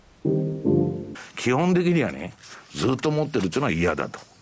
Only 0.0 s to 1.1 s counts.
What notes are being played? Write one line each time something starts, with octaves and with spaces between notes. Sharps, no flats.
D#3 G3 C4 D#4
G2 D3 F3 A3